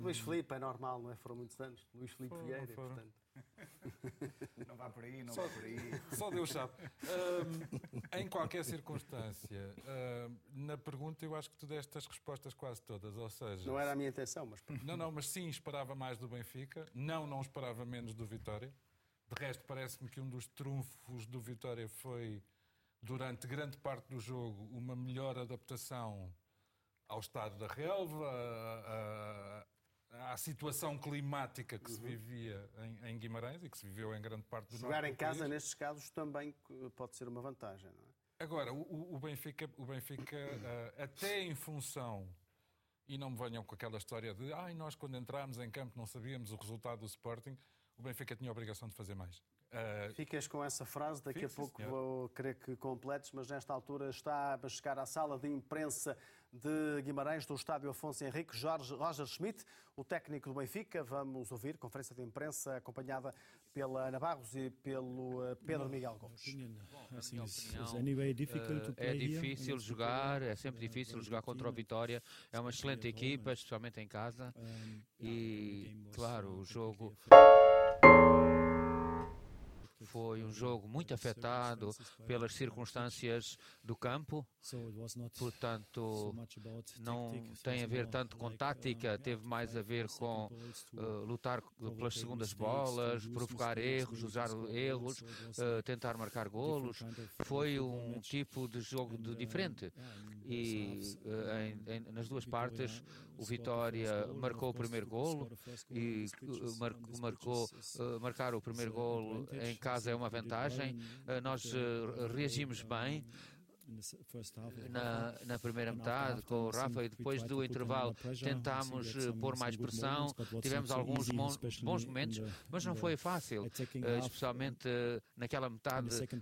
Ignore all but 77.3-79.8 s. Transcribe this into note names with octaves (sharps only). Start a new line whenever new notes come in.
A4 C#5 D#5 F5
E2 A4 C#5 C6 C7